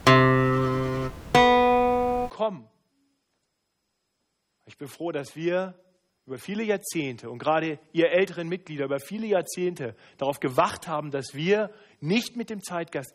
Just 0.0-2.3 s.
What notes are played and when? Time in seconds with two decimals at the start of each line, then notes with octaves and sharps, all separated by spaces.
0.07 C3
1.35 B3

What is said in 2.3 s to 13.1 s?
kommen. Ich bin froh, dass wir über viele Jahrzehnte und gerade ihr älteren Mitglieder über viele Jahrzehnte darauf gewacht haben, dass wir nicht mit dem Zeitgeist